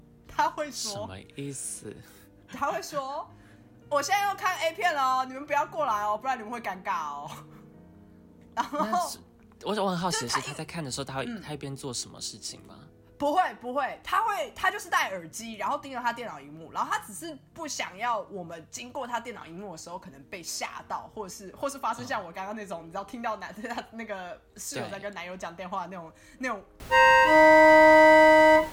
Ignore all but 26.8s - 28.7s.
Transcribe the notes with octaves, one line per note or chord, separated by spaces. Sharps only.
C5 A#5
D#4 B5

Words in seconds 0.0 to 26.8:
他会说什么意思？他会说：“我现在要看 A 片了哦，你们不要过来哦，不然你们会尴尬哦。” 然后我我很好奇的是他是，他在看的时候，他会嗯他一边做什么事情吗？不会不会，他会他就是戴耳机，然后盯着他电脑荧幕，然后他只是不想要我们经过他电脑荧幕的时候可能被吓到，或者是或是发生像我刚刚那种，你知道听到男他 那个室友在跟男友讲电话那种那种